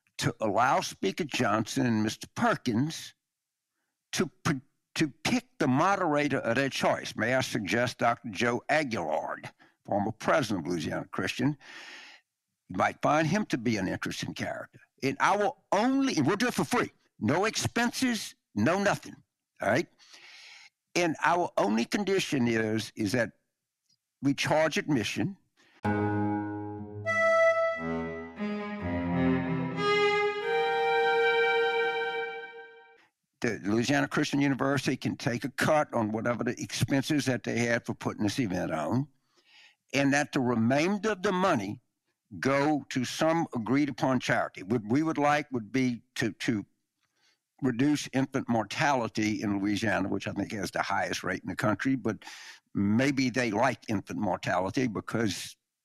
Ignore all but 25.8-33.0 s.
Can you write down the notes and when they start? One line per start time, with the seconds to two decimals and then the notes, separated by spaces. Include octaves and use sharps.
25.85 G#2
27.06 E5
27.75 E2
28.37 G#3
28.80 F2
29.13 C3
29.47 E3
29.75 G#4
30.43 A#4 G5